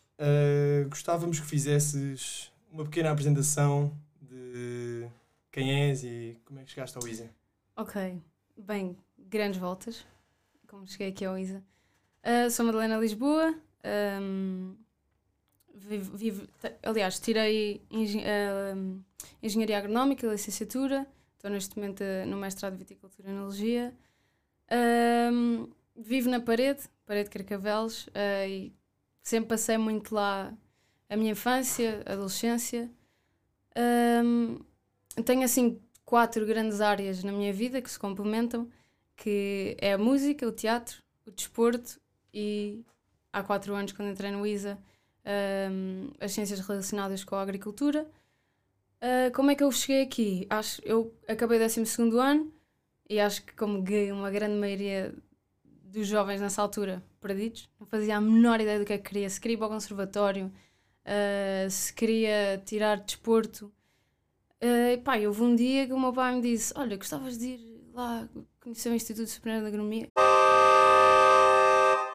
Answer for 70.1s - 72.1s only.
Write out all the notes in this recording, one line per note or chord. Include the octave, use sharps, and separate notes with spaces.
G4 C5 D#5 A5